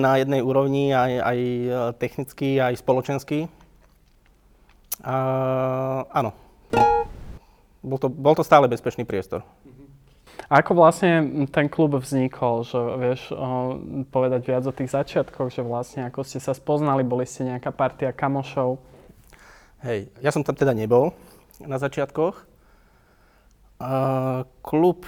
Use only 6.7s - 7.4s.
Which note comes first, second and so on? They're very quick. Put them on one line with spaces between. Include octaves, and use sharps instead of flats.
A#4 A5 G#5